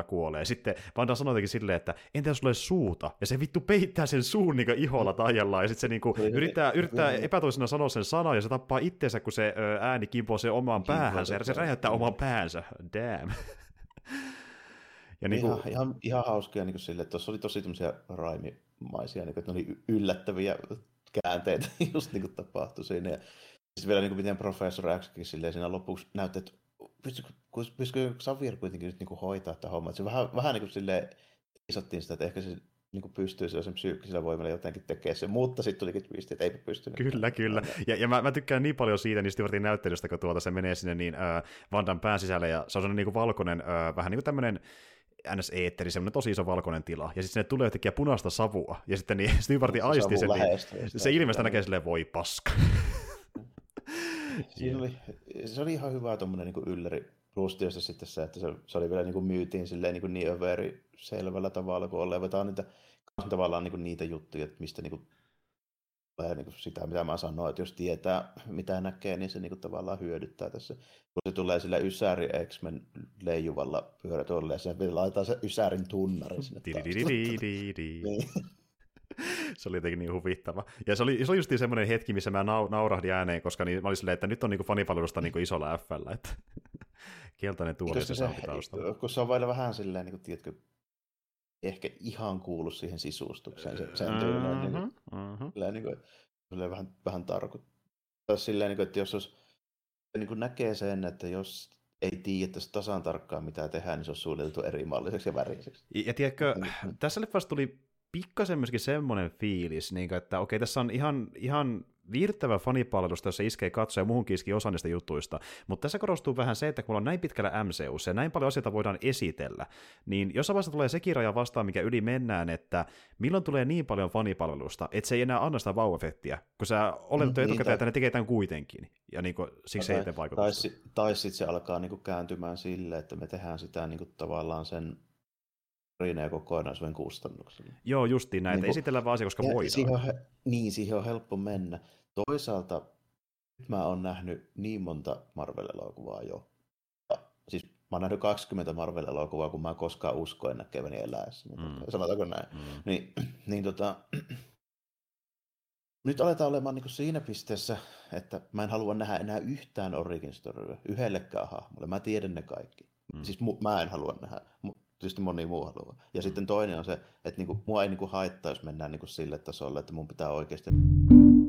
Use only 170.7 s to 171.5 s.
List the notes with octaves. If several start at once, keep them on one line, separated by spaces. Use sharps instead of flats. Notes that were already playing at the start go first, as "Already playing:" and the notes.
Already playing: F1 D3
B3 D4